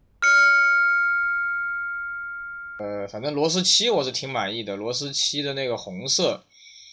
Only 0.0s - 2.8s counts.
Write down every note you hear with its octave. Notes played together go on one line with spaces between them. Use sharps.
F6 C#7